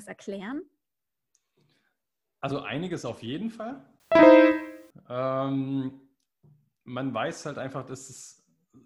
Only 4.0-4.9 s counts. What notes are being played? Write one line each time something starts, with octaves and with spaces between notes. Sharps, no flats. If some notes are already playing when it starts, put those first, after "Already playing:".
D#4 E4 C5 E5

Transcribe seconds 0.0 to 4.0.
es erklären? Also einiges auf jeden Fall.